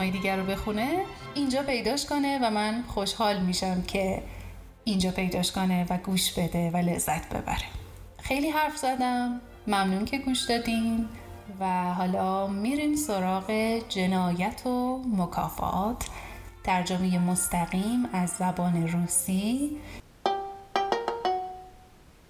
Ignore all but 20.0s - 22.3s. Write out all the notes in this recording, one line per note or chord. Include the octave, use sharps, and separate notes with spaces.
G4
G4
A#4
A#4
F#4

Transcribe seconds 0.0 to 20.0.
های دیگر رو بخونه اینجا پیداش کنه و من خوشحال میشم که اینجا پیداش کنه و گوش بده و لذت ببره. خیلی حرف زدم. ممنون که گوش دادین. و حالا میریم سراغ جنایت و مکافات. ترجمه مستقیم از زبان روسی